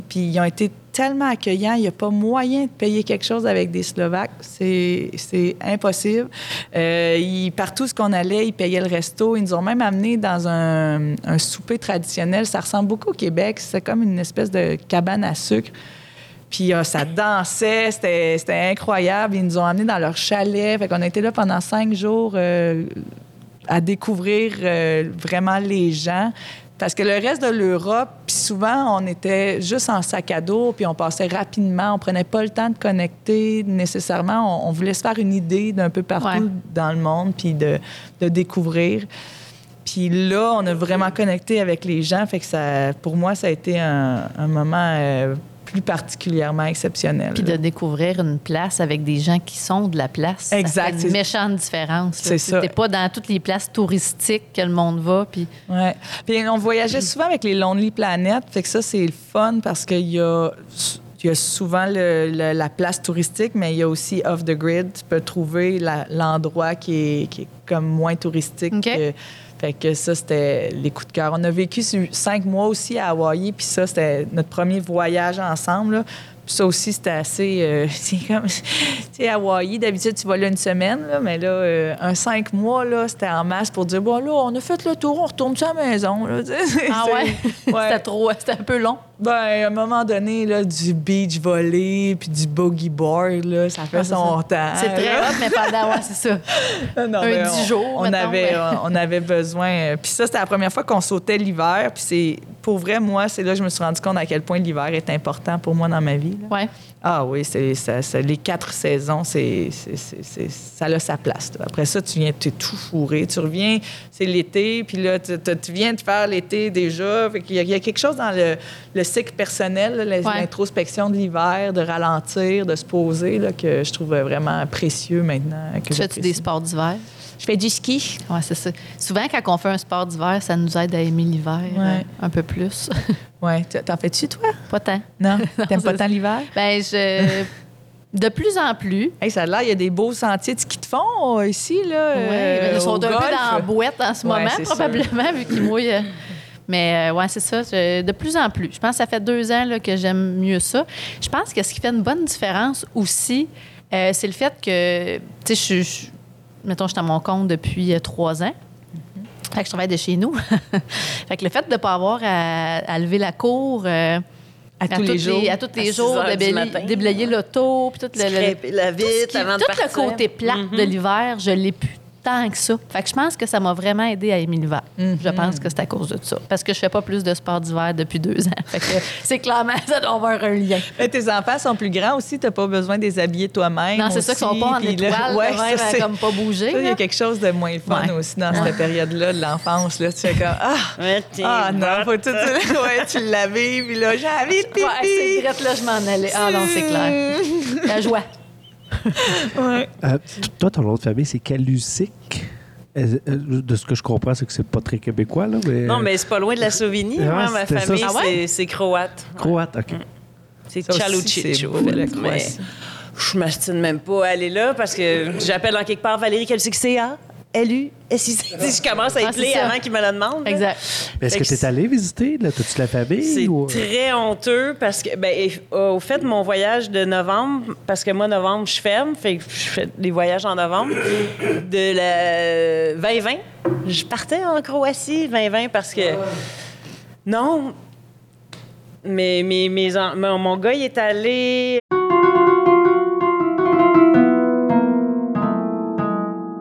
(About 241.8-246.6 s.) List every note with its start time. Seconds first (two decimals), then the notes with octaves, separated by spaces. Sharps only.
241.91 F#4
242.10 F4
242.23 F#4
242.35 F4
242.47 F#4
242.66 F4
242.85 F#4
243.21 F4
243.40 E4
243.58 F#4
243.65 F4
243.72 E4
243.79 F4
243.94 E4
244.14 B3
244.69 A#3
245.35 G#3
245.42 A3
245.98 G#3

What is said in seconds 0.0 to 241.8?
Puis ils ont été tellement accueillants, il n'y a pas moyen de payer quelque chose avec des Slovaques. C'est, impossible. Euh, ils, partout ce qu'on allait, ils payaient le resto. Ils nous ont même amenés dans un, souper traditionnel. Ça ressemble beaucoup au Québec. C'est comme une espèce de cabane à sucre. Puis euh, ça dansait, c'était, incroyable. Ils nous ont amenés dans leur chalet. Fait qu'on a là pendant cinq jours euh, à découvrir euh, vraiment les gens. Parce que le reste de l'Europe, souvent, on était juste en sac à dos, puis on passait rapidement. On prenait pas le temps de connecter nécessairement. On, on voulait se faire une idée d'un peu partout Ouais. dans le monde, puis de, de découvrir. Puis là, on a vraiment connecté avec les gens. Fait que ça, pour moi, ça a été un, un moment euh, plus particulièrement exceptionnel. Puis de découvrir une place avec des gens qui sont de la place. Exact, c'est- une méchante différence. C'est ça. T'es pas dans toutes les places touristiques que le monde va. Puis Ouais. Puis on voyageait souvent avec les Lonely Planet, fait que ça c'est le fun parce qu'il y a il y a souvent le- le- la place touristique, mais il y a aussi off the grid. Tu peux trouver l'endroit qui est, qui est comme moins touristique. Que- fait que ça, c'était les coups de cœur. On a vécu cinq mois aussi à Hawaï, puis ça, c'était notre premier voyage ensemble. là. Puis ça aussi, c'était assez... euh, c'est comme... Tu sais, Hawaï, d'habitude, tu vas là une semaine, là, mais là, euh, un cinq mois, là, c'était en masse pour dire, bon, là, on a fait le tour, on retourne à la maison. Là, ah ouais, ouais? c'était trop, c'était un peu long. Ben, à un moment donné, là, du beach volley puis du boogie board, là, ça fait Ah, son ça. temps. C'est très hot, mais pendant ouais, c'est ça. Non, Un mais 10 on- jours, On mettons, avait, mais- on avait besoin. euh, Puis ça, c'était la première fois qu'on sautait l'hiver. Puis c'est, pour vrai, moi, c'est là que je me suis rendu compte à quel point l'hiver est important pour moi dans ma vie. là. Ouais. Ah oui, c'est, ça- ça- les quatre saisons, c'est, ça a sa place. Après ça, tu viens, tu es tout fourré. Tu reviens, c'est l'été, puis là, tu, viens de faire l'été déjà. Fait qu'il y, a, il y a quelque chose dans le, le cycle personnel, là, l'introspection de l'hiver, de ralentir, de se poser, là, que je trouve vraiment précieux maintenant. Que Tu fais-tu j'apprécie. des sports d'hiver? Je fais du ski. Ouais, c'est ça. Souvent, quand on fait un sport d'hiver, ça nous aide à aimer l'hiver Ouais. euh, un peu plus. Ouais. T'en fais-tu, toi? pas tant. Non? T'aimes pas tant l'hiver? Ben, je. De plus en plus. Hey, ça a l'air, il y a des beaux sentiers de ski de fond euh, ici, là. Oui, euh, ils sont un peu dans la boîte en ce Ouais, moment, sûr. probablement, vu qu'ils mouillent. Mais euh, ouais, c'est ça. je- de plus en plus. Je pense que ça fait deux ans là, que j'aime mieux ça. Je pense que ce qui fait une bonne différence aussi, euh, c'est le fait que, tu sais, je suis, mettons, je suis à mon compte depuis euh, trois ans. Fait que je travaille de chez nous. fait que le fait de ne pas avoir à, à lever la cour euh, À tous les jours. à tous les À jours, déblayer, l'auto, puis tout le, la tout vitre qui- avant de tout partir. le côté plate de l'hiver, je l'ai plus tant que ça. Fait que je pense que ça m'a vraiment aidé à aimer l'hiver. Je pense que c'est à cause de ça. Parce que je fais pas plus de sport d'hiver depuis deux ans. Fait que c'est clairement, ça doit avoir un lien. Mais tes enfants sont plus grands aussi, t'as pas besoin de les habiller toi-même. Non, c'est ça qu'ils sont pas en étoile, ouais, ça, comme pas bouger. Il y a quelque chose de moins fun Ouais. aussi dans cette période-là de l'enfance. Là, tu fais comme Ah, ah non, faut tout. ouais, tu l'as puis là, j'ai envie de pipi. Ouais, c'est direct là, je m'en allais. Ah non, c'est clair. La joie. Ouais. Euh, toi, ton nom de famille, c'est Calusic? Euh, euh, De ce que je comprends, c'est que c'est pas très québécois, là, mais... Non, mais c'est pas loin de la Slovénie. Ouais, Moi, ma famille, Ah ouais? c'est- croate. Croate, OK. C'est Chalucic, c'est au beau, fait. la Mais Croatie. je m'astine même pas à aller là parce que j'appelle en quelque part Valérie Calucic, c'est A, L-U, S-I-C. Je commence à Ah, c'est ça. avant qu'il me le demande. là. Exact. Mais Est-ce que que tu es allé visiter? Là? T'as-tu la famille? C'est ou- très honteux parce que, ben, et- au fait, mon voyage de novembre, parce que moi, novembre, je ferme, fait que je fais des voyages en novembre, de la 2020, je partais en Croatie 2020 parce que, non, mais mes en- mon, mon gars, il est allé.